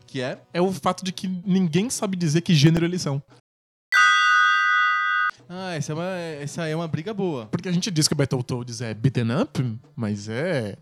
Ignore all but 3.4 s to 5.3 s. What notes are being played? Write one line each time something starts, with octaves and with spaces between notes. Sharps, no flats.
D#6 F#6 G6 B6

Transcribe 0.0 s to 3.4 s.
Que é? É o fato de que ninguém sabe dizer que gênero eles são.